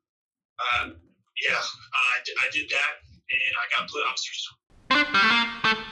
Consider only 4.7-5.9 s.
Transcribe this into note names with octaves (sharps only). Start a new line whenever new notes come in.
C4
D4
G3
A3
A#3
A3